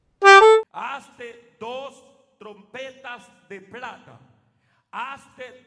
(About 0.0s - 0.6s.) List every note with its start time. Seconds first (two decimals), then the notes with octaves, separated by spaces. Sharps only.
0.24 G4
0.40 A4